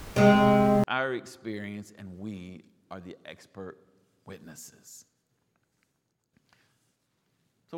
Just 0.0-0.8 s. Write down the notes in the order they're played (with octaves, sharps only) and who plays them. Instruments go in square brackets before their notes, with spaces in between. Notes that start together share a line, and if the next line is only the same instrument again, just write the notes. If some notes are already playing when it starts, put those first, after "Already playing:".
[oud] C3 G#3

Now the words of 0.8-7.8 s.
our experience, and we are the expert witnesses. So